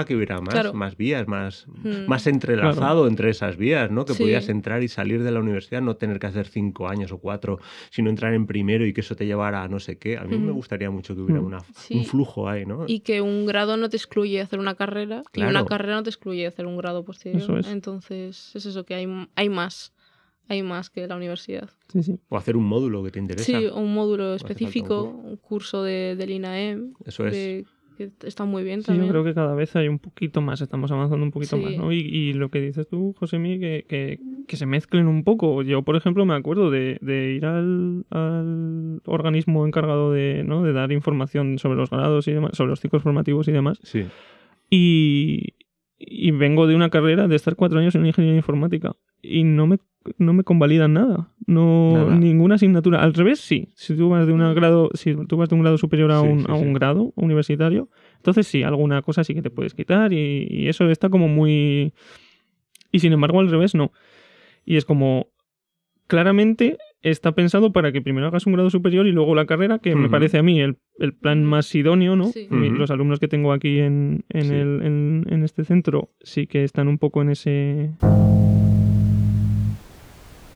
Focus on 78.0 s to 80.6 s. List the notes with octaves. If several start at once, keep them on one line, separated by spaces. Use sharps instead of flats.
A#1 G#2 D#3 E3